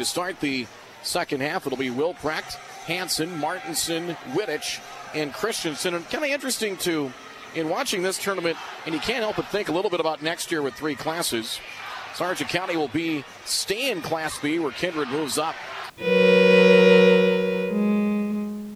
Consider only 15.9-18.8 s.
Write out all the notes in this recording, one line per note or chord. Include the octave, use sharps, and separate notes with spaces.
F#3 A#4 B4
G#3